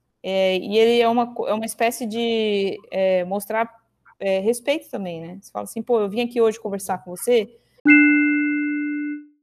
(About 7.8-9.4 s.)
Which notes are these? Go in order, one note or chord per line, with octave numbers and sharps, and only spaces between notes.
D4 F#6 C7 E7